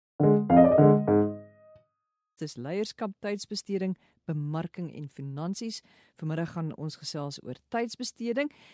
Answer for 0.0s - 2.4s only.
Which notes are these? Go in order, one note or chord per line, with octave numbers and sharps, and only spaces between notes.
D3 G#3
F2 F5
D#5
D5
D#5
D3 G#3
G#2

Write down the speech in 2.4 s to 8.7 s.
Dis leierskap, tydsbesteding, bemarking en finansies. Vanmiddag gaan ons gesels oor tydsbesteding